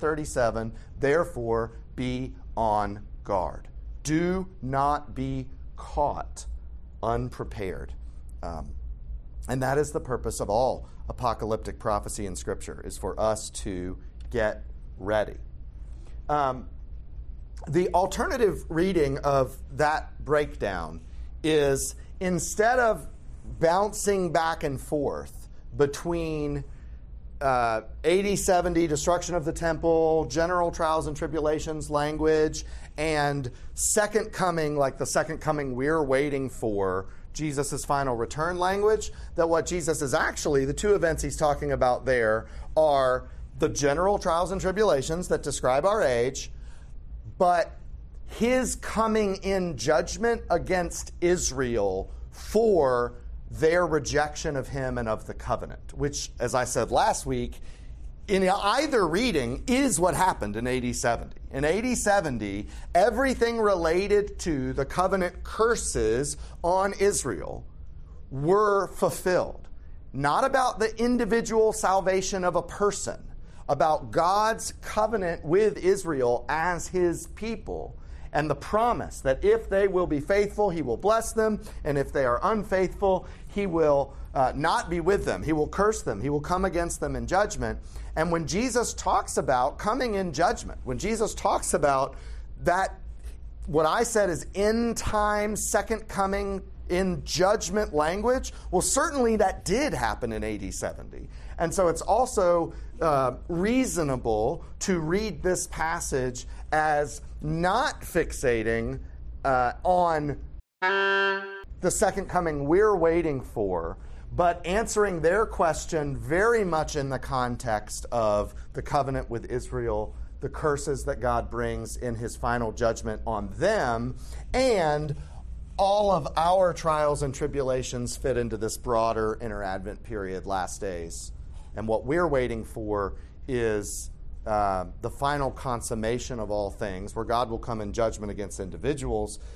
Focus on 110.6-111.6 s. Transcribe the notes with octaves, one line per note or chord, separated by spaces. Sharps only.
F#3
G3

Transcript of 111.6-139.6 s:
the second coming we're waiting for, but answering their question very much in the context of the covenant with Israel, the curses that God brings in his final judgment on them, and all of our trials and tribulations fit into this broader inter Advent period, last days. And what we're waiting for is uh, the final consummation of all things, where God will come in judgment against individuals.